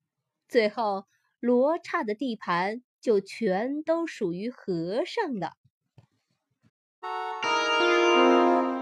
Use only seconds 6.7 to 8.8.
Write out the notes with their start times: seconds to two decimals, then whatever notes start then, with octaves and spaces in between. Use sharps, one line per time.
7.03 F#4 A4 A#5
7.44 D#4 E4 G#4 A#4
7.80 F4
8.14 C4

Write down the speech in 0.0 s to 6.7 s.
最后罗刹的地盘就全都属于和尚了。